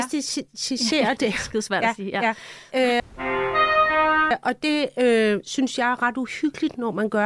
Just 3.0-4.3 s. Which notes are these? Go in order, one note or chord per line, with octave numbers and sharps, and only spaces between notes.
C3 F3
D#5
D#4